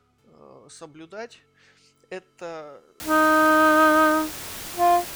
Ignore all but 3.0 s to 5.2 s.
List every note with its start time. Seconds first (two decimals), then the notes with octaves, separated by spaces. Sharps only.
3.04 D#4
4.76 F4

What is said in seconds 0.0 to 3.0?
э, соблюдать. Это